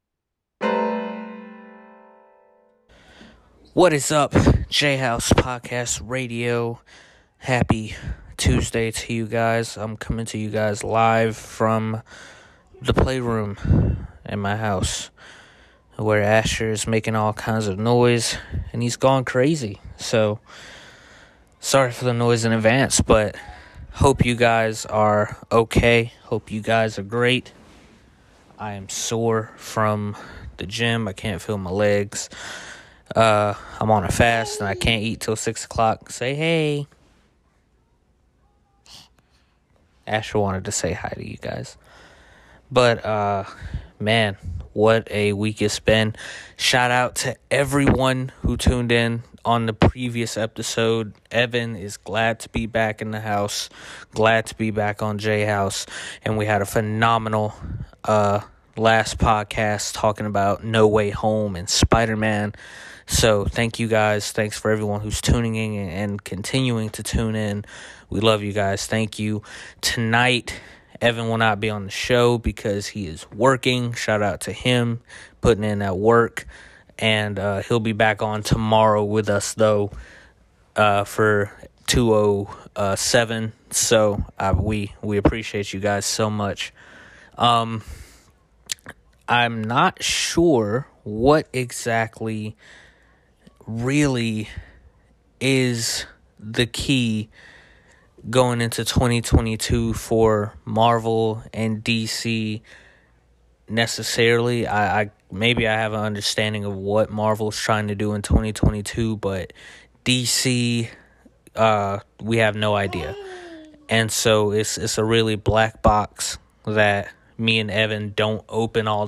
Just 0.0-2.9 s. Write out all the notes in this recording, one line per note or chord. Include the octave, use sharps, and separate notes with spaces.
G3 A3 B4 C5 A#5